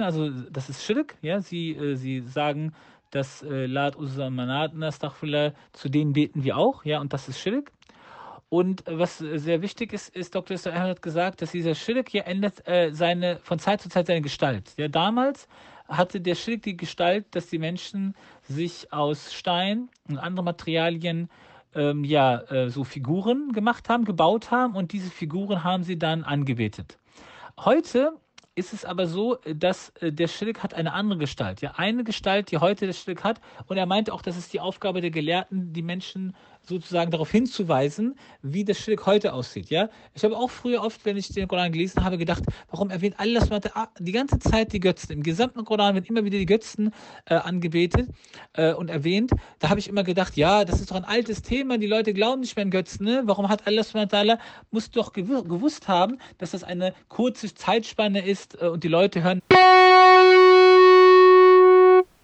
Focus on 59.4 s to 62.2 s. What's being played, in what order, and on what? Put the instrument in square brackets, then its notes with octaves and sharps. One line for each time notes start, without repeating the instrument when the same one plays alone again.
[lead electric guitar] F#4 F#5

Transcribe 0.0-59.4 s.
Also das ist Schirk, ja, sie, äh, sie sagen, dass äh, Lat Uzza Manat, zu denen beten wir auch, ja, und das ist Schirk. Und was sehr wichtig ist, ist, Dr. Sir hat gesagt, dass dieser Schirk hier ändert äh, seine, von Zeit zu Zeit seine Gestalt. Ja, damals hatte der Schirk die Gestalt, dass die Menschen sich aus Stein und anderen Materialien ähm, ja, äh, so Figuren gemacht haben, gebaut haben und diese Figuren haben sie dann angebetet. Heute ist es aber so, dass äh, der Schilk hat eine andere Gestalt. Ja, eine Gestalt, die heute der Schilk hat. Und er meinte auch, das ist die Aufgabe der Gelehrten, die Menschen sozusagen darauf hinzuweisen, wie das Schilk heute aussieht. Ja, ich habe auch früher oft, wenn ich den Koran gelesen habe, gedacht, warum erwähnt alles ah, die ganze Zeit die Götzen? Im gesamten Koran werden immer wieder die Götzen äh, angebetet äh, und erwähnt. Da habe ich immer gedacht, ja, das ist doch ein altes Thema. Die Leute glauben nicht mehr an Götzen. Ne? Warum hat Allah muss doch gewusst haben, dass das eine kurze Zeitspanne ist äh, und die Leute hören